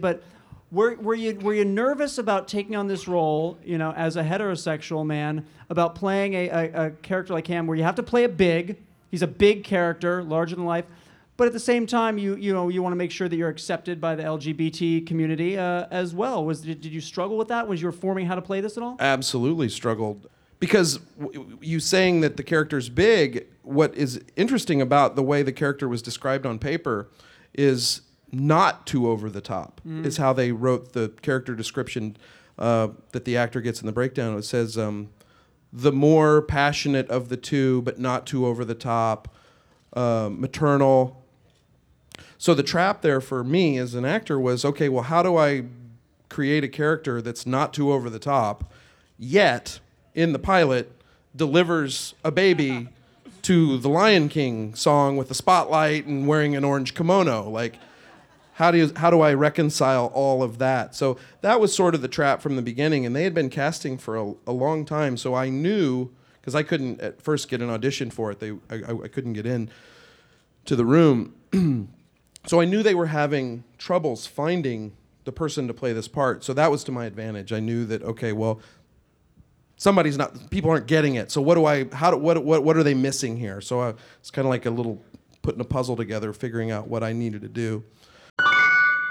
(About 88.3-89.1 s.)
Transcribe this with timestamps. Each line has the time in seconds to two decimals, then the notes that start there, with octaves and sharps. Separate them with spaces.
88.39 F#6
88.45 D6
88.52 C#7
88.59 C7